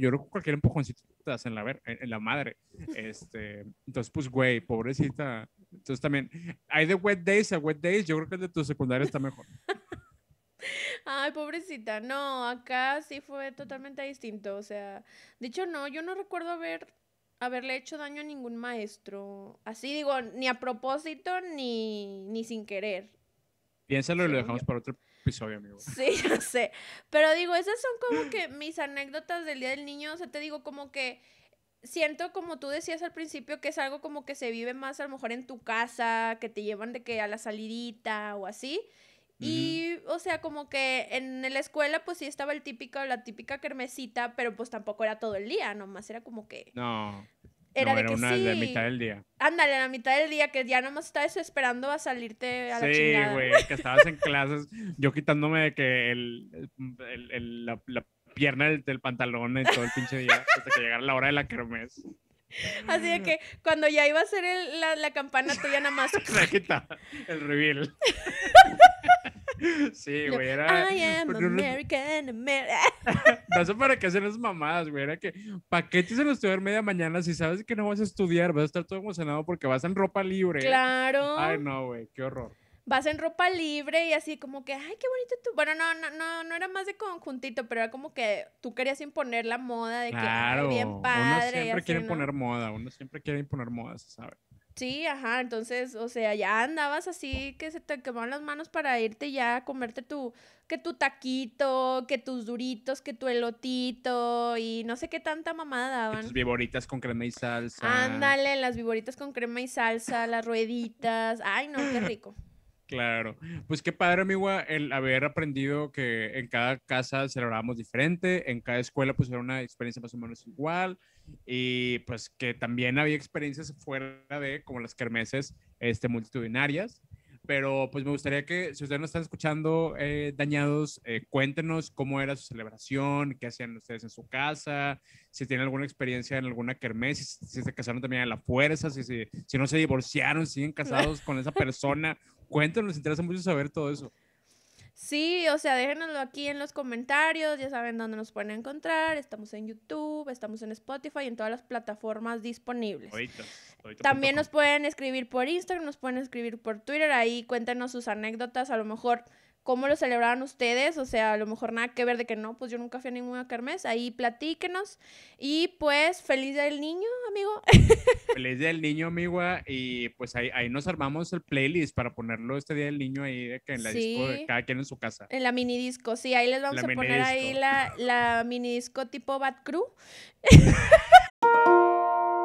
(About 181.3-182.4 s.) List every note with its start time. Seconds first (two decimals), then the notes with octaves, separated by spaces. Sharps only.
181.42 A#4
181.54 D#5
181.66 F4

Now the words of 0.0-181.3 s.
Yo creo que cualquier empujoncito te das en la, ver, en la madre. Este, entonces, pues, güey, pobrecita. Entonces también, hay de wet days a wet days. Yo creo que el de tu secundaria está mejor. Ay, pobrecita. No, acá sí fue totalmente distinto. O sea, de hecho, no, yo no recuerdo haber haberle hecho daño a ningún maestro. Así digo, ni a propósito ni, ni sin querer. Piénsalo y lo Según dejamos yo. para otro episodio, amigo. Sí, ya sé. Pero digo, esas son como que mis anécdotas del Día del Niño. O sea, te digo como que siento como tú decías al principio que es algo como que se vive más a lo mejor en tu casa, que te llevan de que a la salidita o así. Y, o sea, como que en la escuela, pues sí estaba el típico, la típica kermesita, pero pues tampoco era todo el día, nomás era como que. No, Era no, de era que una sí. de mitad del día. Ándale, a la mitad del día, que ya nomás estabas esperando a salirte a la Sí, chingada. güey, que estabas en clases, yo quitándome de que el, el- el- la, la pierna del, del pantalón y todo el pinche día, hasta que llegara la hora de la kermés. Así de que cuando ya iba a ser el- la, la campana, tú ya nada más. Me quitaba el reveal. Sí, güey, era... I am American, Amer-". No sé para qué hacen esas mamadas, güey. Era que, ¿para qué te hacen estudiar media mañana si sabes que no vas a estudiar? Vas a estar todo emocionado porque vas en ropa libre. Claro. Ay, no, güey, qué horror. Vas en ropa libre y así como que, ay, qué bonito tú. Bueno, no, no, no, no era más de conjuntito, pero era como que tú querías imponer la moda de que, Claro, bien uno padre. y siempre así, quiere ¿no? imponer moda, uno siempre quiere imponer moda, se sabe. Sí, ajá, entonces, o sea, ya andabas así que se te quemaban las manos para irte ya a comerte tu, que tu taquito, que tus duritos, que tu elotito y no sé qué tanta mamada daban. tus viboritas con crema y salsa. Ándale, las viboritas con crema y salsa, las rueditas. Ay, no, qué rico. Claro. Pues qué padre, amigo, el haber aprendido que en cada casa celebrábamos diferente, en cada escuela pues era una experiencia más o menos igual y pues que también había experiencias fuera de como las kermeses este, multitudinarias. Pero pues me gustaría que si ustedes nos están escuchando eh, dañados, eh, cuéntenos cómo era su celebración, qué hacían ustedes en su casa, si tienen alguna experiencia en alguna kermés, si, se casaron también a la fuerza, si, si, si no se divorciaron, siguen casados con esa persona. Cuéntenos, nos interesa mucho saber todo eso. Sí, o sea, déjenoslo aquí en los comentarios, ya saben dónde nos pueden encontrar. Estamos en YouTube, estamos en Spotify y en todas las plataformas disponibles. Ahorita, ahorita También nos pueden escribir por Instagram, nos pueden escribir por Twitter, ahí cuéntenos sus anécdotas, a lo mejor cómo lo celebraban ustedes, o sea, a lo mejor nada que ver de que no, pues yo nunca fui a ninguna kermés, ahí platíquenos. Y pues, feliz día del niño, amigo. Feliz Día del Niño, amigo. Y pues ahí, ahí nos armamos el playlist para ponerlo este Día del Niño ahí de que en la disco de cada quien en su casa. En la mini disco, sí, ahí les vamos La a poner ahí la, la mini disco tipo Bad Crew.